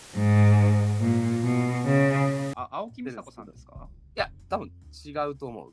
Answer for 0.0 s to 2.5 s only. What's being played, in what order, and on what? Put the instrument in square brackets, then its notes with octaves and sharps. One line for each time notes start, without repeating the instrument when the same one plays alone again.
[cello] G#2
A#2
B2
C#3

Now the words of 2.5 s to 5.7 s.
あ、青木美沙子さんですか？いや、多分違うと思う。